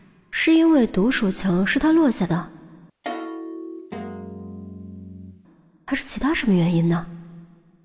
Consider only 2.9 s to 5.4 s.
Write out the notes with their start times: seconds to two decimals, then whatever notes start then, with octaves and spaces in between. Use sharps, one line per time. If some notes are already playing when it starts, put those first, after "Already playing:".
3.06 B3 E4 F#4 A4 D#5 F5
3.92 F#2 G#3 A#3